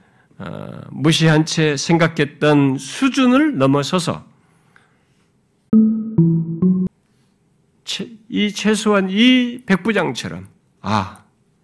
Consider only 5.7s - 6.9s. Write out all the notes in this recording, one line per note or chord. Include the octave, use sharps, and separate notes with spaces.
A3
E3
F#3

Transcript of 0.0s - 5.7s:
어, 무시한 채 생각했던 수준을 넘어서서